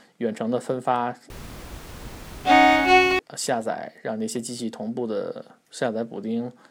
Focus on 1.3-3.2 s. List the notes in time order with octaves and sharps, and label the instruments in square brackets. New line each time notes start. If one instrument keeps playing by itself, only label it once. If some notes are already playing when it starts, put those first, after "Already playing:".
[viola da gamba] C#4 D#4 [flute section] F#5
[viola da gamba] F#4